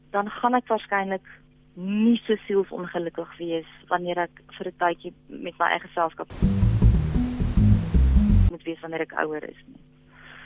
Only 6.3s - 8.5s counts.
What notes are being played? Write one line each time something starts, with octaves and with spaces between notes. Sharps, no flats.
G2
A1
A1
D#2
B3
D#1
G#1
E3
C2
G#3
F#1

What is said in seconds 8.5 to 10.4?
moet wees wanneer ek ouer is nie.